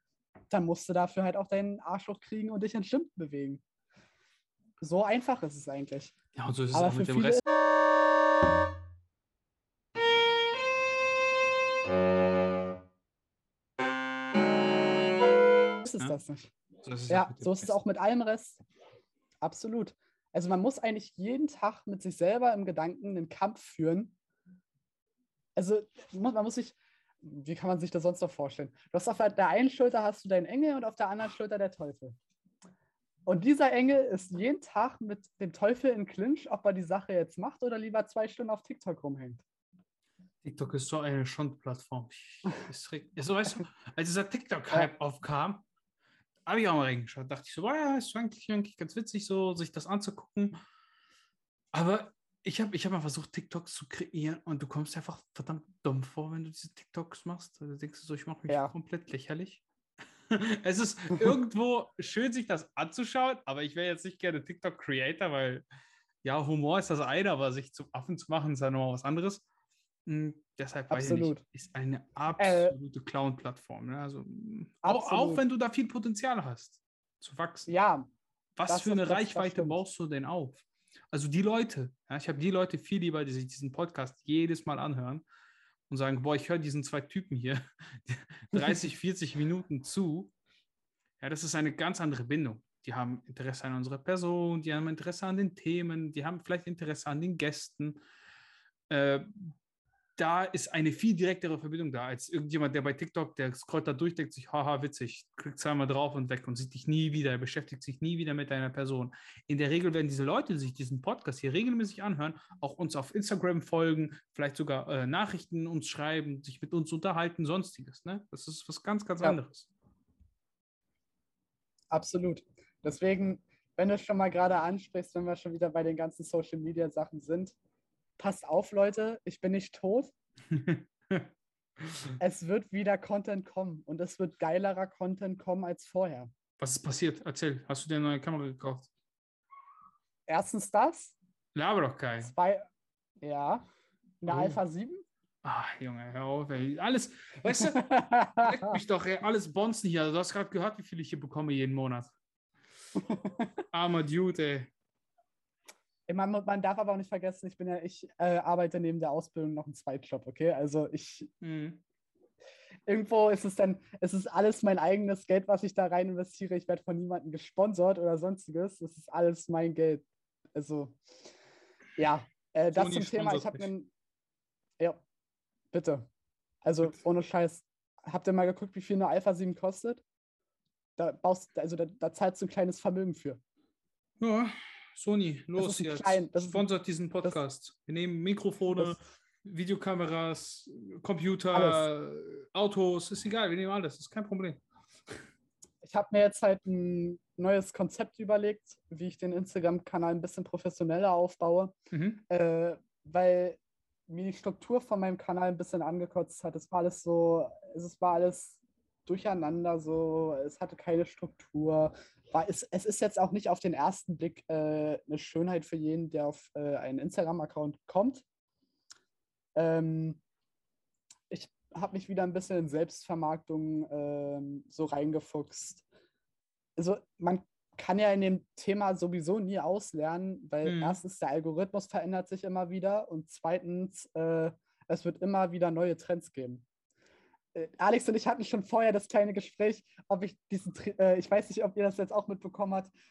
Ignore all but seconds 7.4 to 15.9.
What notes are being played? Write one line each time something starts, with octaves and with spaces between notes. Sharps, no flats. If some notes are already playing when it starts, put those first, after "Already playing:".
D#4 C#5 D5
F2
A#4
C5
F#2
C3
D3 F#3 G#3 C4 D#4
E4 A4 B4 F5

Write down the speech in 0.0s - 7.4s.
dann musst du dafür halt auch deinen Arsch hochkriegen und dich in Stimmen bewegen. So einfach ist es eigentlich. Ja, und so ist es Aber auch für mit dem viele Rest.